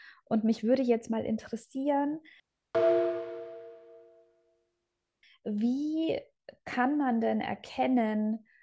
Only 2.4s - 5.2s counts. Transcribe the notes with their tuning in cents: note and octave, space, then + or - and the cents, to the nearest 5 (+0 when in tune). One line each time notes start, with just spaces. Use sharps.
F4 +0 A#4 +0 E5 +0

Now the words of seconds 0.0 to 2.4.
Und mich würde jetzt mal interessieren,